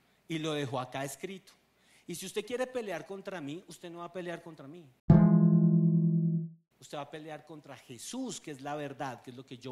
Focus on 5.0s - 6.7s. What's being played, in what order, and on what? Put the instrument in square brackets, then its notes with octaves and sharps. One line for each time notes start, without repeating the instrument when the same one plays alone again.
[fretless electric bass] E3 F3 G#3